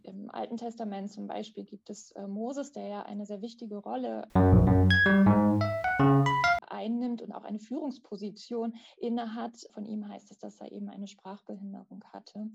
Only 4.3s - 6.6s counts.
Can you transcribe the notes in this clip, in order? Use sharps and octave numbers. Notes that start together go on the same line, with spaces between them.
F#2
A#1
F#2
G#6
G3
G#2
E5
F#5
C#3
B5
F5